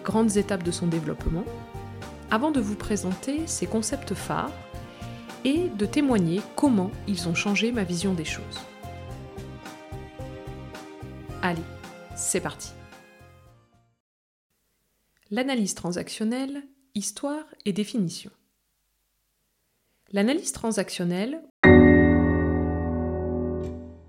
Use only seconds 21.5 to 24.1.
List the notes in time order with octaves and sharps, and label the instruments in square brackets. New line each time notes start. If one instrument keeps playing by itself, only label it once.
[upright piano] G1 E2 D4 F#4 A#6 C7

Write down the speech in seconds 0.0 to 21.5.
grandes étapes de son développement, avant de vous présenter ces concepts phares et de témoigner comment ils ont changé ma vision des choses. Allez, c'est parti. L'analyse transactionnelle, histoire et définition. L'analyse transactionnelle,